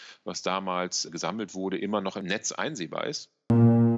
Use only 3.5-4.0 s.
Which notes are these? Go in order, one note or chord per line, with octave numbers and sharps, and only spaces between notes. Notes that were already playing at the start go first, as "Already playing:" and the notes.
Already playing: A#2